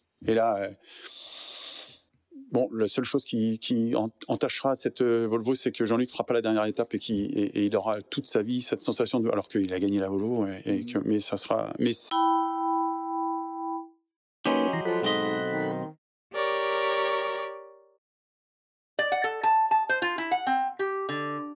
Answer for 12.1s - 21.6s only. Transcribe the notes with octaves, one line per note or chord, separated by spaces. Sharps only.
E4 G5 B5
F#3 G#3 A#3 C#4 D#4 G4 B4
E3 A#5 C6
F3 A4 F#5 B5
B1 G#2 C4 D#5
D#3
G4 A#4 C#5 D5
D5
F#5
A4
A5
A5
C5
F4
E4
F#5
C4
G4
D3